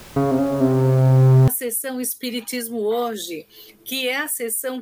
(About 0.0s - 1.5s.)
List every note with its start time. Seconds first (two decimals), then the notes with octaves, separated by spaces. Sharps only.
0.16 C#3
0.31 C3
0.39 C#3
0.60 C3